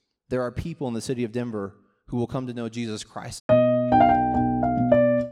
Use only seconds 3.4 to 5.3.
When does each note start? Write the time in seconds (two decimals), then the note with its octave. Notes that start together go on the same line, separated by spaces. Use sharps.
3.49 B2 D#5
3.91 B1 G5
4.00 F5
4.09 G5
4.34 B1 G5
4.63 F5
4.77 B2
4.92 D5